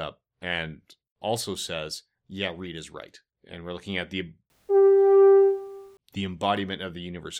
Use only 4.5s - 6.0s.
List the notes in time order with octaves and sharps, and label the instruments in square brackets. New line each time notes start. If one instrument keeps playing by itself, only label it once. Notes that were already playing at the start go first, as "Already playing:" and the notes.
[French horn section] G4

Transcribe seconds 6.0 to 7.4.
the embodiment of the universe.